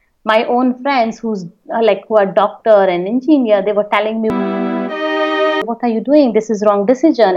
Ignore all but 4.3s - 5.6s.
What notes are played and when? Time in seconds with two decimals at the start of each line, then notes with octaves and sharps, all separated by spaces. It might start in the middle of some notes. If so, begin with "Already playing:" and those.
Already playing: G3 B3 E4
4.93 D#4 G4 D#5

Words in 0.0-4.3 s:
my own friends who's uh, like who are doctor and engineer they were telling me